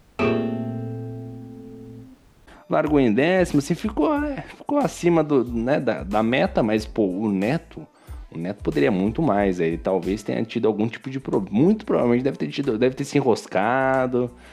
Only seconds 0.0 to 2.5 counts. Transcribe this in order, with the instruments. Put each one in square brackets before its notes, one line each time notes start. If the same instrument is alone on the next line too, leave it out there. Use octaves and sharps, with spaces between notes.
[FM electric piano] A#2 A3 [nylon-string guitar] C4 [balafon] F4 G4 G#4